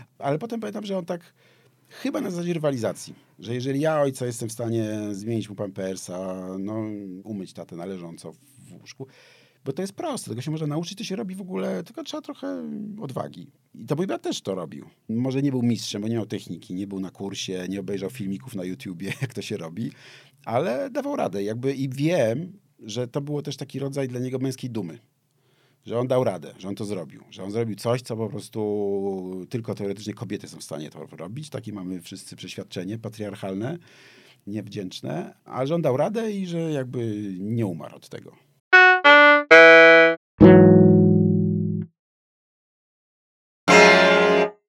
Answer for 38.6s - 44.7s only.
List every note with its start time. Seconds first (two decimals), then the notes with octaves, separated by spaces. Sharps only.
38.73 F#4
39.05 D4
39.51 E3
40.41 G#2 E3 F#3
43.68 F#2 F3 G#3